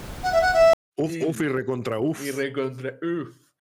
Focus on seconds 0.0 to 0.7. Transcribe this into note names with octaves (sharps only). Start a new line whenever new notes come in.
F#5
E5
F#5
E5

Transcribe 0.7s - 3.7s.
Uf, uf y recontra uf. y recontra uf.